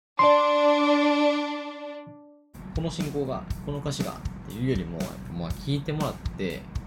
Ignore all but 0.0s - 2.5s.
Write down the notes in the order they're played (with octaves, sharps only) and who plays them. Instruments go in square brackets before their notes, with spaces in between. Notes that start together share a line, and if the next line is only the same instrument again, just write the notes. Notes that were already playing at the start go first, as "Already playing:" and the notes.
[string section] D4 [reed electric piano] D5 C6